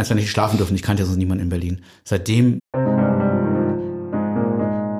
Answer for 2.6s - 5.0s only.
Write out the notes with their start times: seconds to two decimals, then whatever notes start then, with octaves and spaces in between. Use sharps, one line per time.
2.74 C3 C4
2.85 G#2 G#3
2.97 G2 G3
3.09 G2 G3
3.20 G3
3.32 F3
3.43 D#3
3.55 F3
4.13 G#2 G#3
4.36 A#2 A#3
4.59 G#2 G#3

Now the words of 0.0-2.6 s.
einfach nicht schlafen dürfen. Ich kannte ja sonst niemanden in Berlin. Seitdem